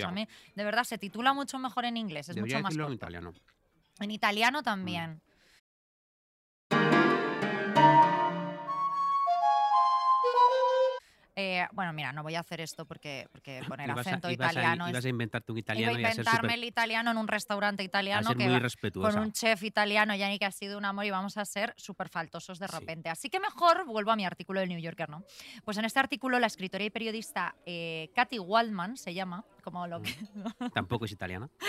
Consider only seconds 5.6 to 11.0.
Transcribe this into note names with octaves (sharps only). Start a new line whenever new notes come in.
D#3 G3 G#3 A#3
B3 D4 E4 F4 G4 A#4
A4
G3 G#3
D3 D#4 D5 E5 A#5
F3
C#6
C#6
F5
G#5
C6
B4
B5
C5
C5